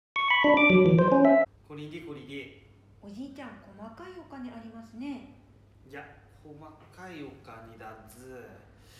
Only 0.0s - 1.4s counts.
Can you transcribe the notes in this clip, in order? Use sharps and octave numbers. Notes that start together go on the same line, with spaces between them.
C#6
B5
D4
D6
F#3
E3
C5
C#4
E5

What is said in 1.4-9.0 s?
これでこれで。いおじいちゃん細かいお金ありますねや、細かいお金だず。